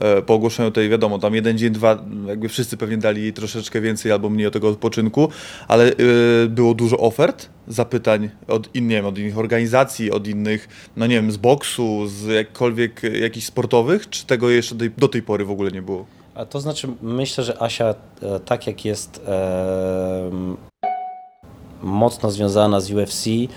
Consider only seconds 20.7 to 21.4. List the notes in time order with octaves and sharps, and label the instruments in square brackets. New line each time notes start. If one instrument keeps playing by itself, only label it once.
[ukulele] F#5